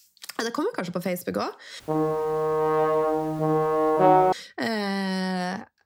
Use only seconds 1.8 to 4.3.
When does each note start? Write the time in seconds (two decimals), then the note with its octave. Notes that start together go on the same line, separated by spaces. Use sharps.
1.89 D#3
3.40 D#3
4.00 F#3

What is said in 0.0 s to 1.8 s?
Det kommer kanskje på Facebook òg.